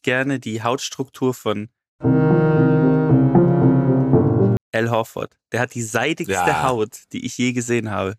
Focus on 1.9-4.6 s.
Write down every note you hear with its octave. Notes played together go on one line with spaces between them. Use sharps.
C2 D#3
F3
C2
C3
C2 C#3
F3
C2
C3
G1 A#2
G3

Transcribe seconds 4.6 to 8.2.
Al Horford. Der hat die seidigste Ja. Haut, die ich je gesehen habe.